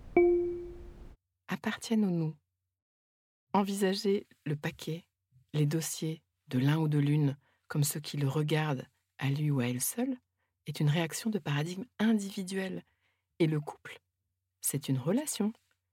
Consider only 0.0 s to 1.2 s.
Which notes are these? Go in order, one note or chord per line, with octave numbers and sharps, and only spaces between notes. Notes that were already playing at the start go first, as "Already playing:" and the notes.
F4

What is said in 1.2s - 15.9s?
appartiennent au nous. Envisager le paquet, les dossiers de l'un ou de l'une comme ceux qui le regardent à lui ou à elle seule est une réaction de paradigme individuel. Et le couple, c'est une relation.